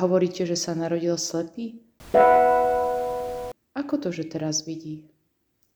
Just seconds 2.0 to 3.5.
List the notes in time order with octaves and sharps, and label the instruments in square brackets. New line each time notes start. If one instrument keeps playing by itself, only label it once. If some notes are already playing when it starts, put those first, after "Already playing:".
[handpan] B4 E5 F#5